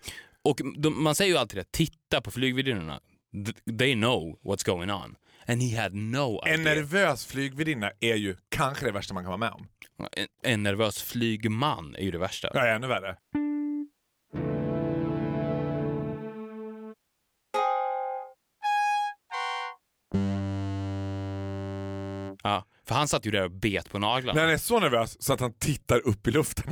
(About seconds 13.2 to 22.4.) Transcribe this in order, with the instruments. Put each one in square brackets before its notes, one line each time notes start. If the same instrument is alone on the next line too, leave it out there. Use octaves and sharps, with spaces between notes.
[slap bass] D4
[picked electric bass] C2 F2 A#2 [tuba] D3 [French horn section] E3 E4 [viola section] A3
[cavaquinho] G#4 D#5 [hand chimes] C5 G5
[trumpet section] G#5
B4 F#5 G5 A#5 C6 C#6
[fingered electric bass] G2 G3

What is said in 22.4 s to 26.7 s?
Ja, för han satt ju där och bet på naglarna. När han är så nervös så att han tittar upp i luften.